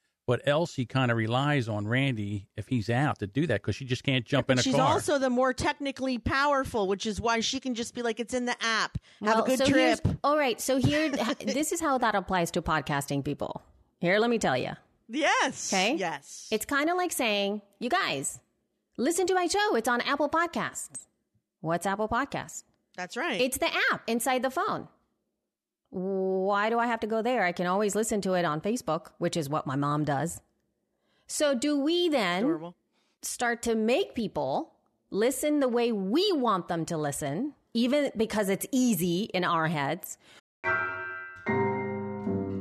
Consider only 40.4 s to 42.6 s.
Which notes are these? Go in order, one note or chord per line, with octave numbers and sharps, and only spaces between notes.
E6 F6 G6 B6 D7
G#2 C3 A#5 A#6 C7
G2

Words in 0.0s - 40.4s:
But Elsie kind of relies on Randy if he's out to do that because she just can't jump in a car. She's car. also the more technically powerful, which is why she can just be like, it's in the app. Have a good so trip. All right. So here, this is how that applies to podcasting people. Here, let me tell you. Yes. Okay. Yes. It's kind of like saying, you guys, listen to my show. It's on Apple Podcasts. What's Apple Podcasts? That's right. It's the app inside the phone. Why do I have to go there? I can always listen to it on Facebook, which is what my mom does. So do we then adorable. start to make people listen the way we want them to listen, even because it's easy in our heads?